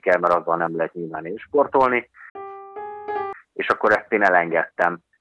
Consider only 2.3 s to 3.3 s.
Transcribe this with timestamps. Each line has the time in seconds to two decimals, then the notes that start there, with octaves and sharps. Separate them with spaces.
2.35 G4
2.76 G#4
3.08 G#4
3.15 G4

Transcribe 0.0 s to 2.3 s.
kell, mert azzal nem lehet nyilván én sportolni,